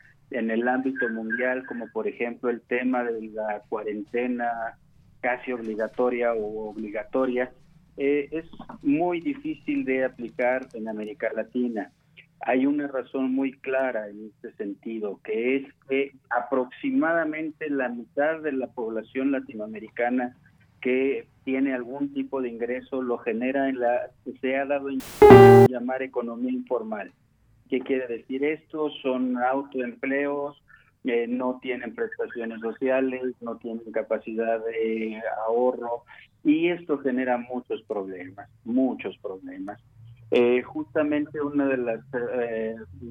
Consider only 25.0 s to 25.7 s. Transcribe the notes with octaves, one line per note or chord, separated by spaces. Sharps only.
G#4
A#2 G4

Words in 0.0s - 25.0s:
en el ámbito mundial, como por ejemplo el tema de la cuarentena casi obligatoria o obligatoria, eh, es muy difícil de aplicar en América Latina. Hay una razón muy clara en este sentido, que es que aproximadamente la mitad de la población latinoamericana que tiene algún tipo de ingreso lo genera en la que se ha dado en